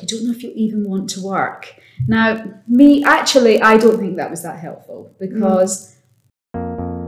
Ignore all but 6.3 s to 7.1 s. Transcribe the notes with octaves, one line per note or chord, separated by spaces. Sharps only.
F2 A#3
F2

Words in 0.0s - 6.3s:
You don't know if you'll even want to work. Now, me, actually, I don't think that was that helpful because